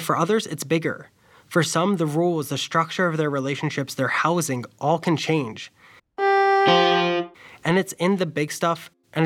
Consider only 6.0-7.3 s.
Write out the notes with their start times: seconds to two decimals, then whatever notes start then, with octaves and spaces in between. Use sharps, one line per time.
6.20 G4
6.67 F4 C5